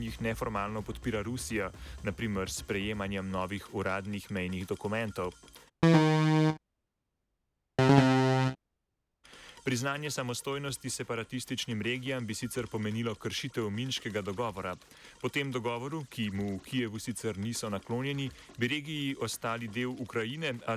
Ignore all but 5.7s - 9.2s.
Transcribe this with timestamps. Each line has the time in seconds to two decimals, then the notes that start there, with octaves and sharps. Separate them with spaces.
5.83 E3
5.94 D#3
7.79 C3
7.89 C#3
7.98 C3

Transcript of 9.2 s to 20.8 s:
Priznanje samostojnosti separatističnim regijam bi sicer pomenilo kršitev minskega dogovora. Po tem dogovoru, ki mu v Kijevu sicer niso naklonjeni, bi regiji ostali del Ukrajine, a